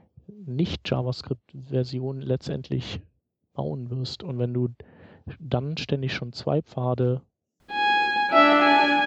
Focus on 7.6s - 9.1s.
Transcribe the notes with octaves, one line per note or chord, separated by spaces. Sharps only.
G#5
D4 E5
G#5